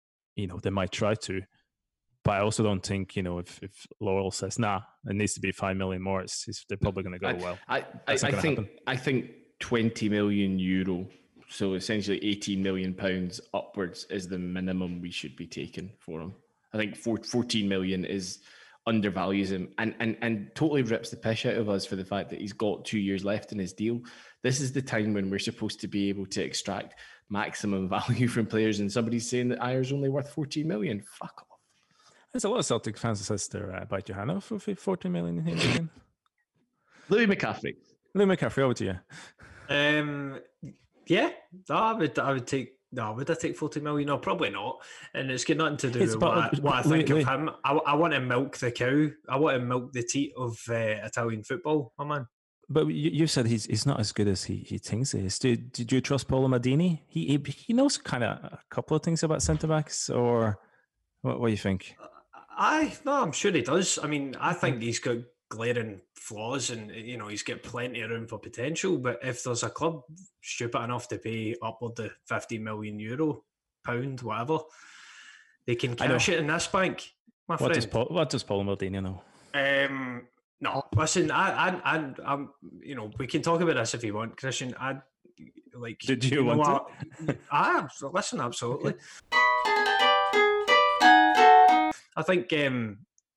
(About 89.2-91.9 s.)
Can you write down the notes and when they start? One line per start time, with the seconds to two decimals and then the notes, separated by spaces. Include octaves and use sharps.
89.32 B4 D#5 B5 C#6
89.65 G#4 A5
89.76 G#5
89.86 G5 A5
89.99 B4 D5
90.33 G#4
90.68 B4 D5
91.00 D#4 F#5 G#5
91.35 F#4 A4 C5
91.68 D#4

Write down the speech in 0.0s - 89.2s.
you know, they might try to. But I also don't think, you know, if, if Lawwell says, nah, it needs to be 5 million more, it's, it's they're probably going to go I, well. I, I, I think, happen. I think 20 million euro, so essentially 18 million pounds upwards, is the minimum we should be taking for him. I think 14 million is undervalues him and, and, and totally rips the piss out of us for the fact that he's got two years left in his deal. This is the time when we're supposed to be able to extract maximum value from players, and somebody's saying that Ajer's only worth 14 million. Fuck off. There's a lot of Celtic fans that says they're uh, about Johanna for 14 million again. Louis McCaffrey. Louis McCaffrey, over to you. Um, yeah, I would, I would take no, would I take 40 million? No, probably not. And it's got nothing to do it's with what, I, what I think of him. I, I want to milk the cow. I want to milk the teat of uh, Italian football, my man. But you, you said he's he's not as good as he, he thinks he is. Did, did you trust Paolo Maldini? He, he, he knows kind of a couple of things about centre backs, or what, what do you think? I no, I'm sure he does. I mean, I think he's got glaring flaws and you know he's got plenty of room for potential but if there's a club stupid enough to pay upward to 50 million euro pound whatever they can cash it in this bank my what friend. does Paul what does Paul Maldini know um no listen I, I I I'm you know we can talk about this if you want Christian I like did you, you want to I listen absolutely.